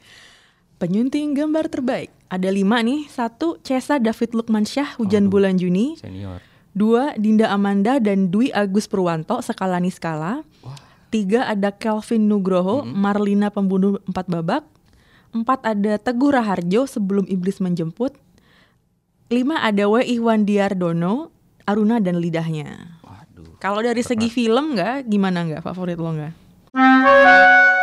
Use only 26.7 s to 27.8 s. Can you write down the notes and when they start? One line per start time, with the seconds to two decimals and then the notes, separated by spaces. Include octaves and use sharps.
26.76 C4
27.05 C#5
27.25 F#5